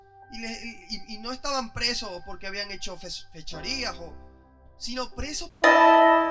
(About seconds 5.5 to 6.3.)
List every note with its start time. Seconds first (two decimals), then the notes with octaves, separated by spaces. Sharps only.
5.64 E4 D#5 A5